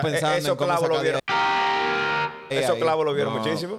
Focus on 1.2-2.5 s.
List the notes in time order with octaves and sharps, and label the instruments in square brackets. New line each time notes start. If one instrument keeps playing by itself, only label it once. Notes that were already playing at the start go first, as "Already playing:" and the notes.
[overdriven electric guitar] G4 A#4